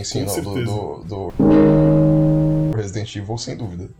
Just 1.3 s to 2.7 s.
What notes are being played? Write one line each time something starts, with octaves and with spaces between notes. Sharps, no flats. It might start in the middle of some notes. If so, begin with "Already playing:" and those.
D#3 G#3 D#4 A#4 C#5